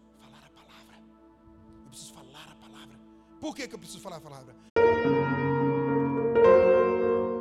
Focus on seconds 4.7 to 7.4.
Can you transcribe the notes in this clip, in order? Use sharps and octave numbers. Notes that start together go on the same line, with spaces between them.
A#3 A#4
C#3
C#3
C#3
A#3
A#3
A#4
F#3 C5
A#3
A#3